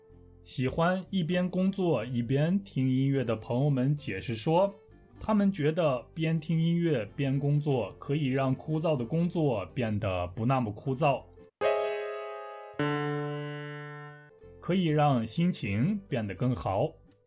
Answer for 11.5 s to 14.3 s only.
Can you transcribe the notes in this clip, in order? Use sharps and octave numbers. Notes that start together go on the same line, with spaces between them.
G#4 C5 C#5 D#5 E5
D3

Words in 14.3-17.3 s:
可以让心情变得更好。